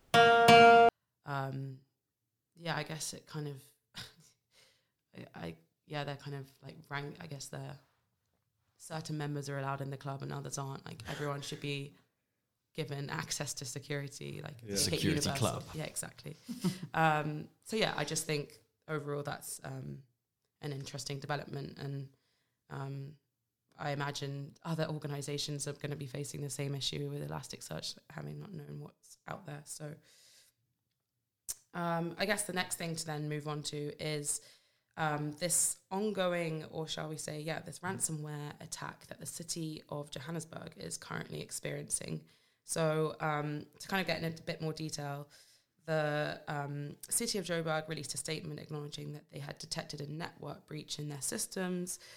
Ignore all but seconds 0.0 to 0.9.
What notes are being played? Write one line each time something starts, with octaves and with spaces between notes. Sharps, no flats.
A#3
A#3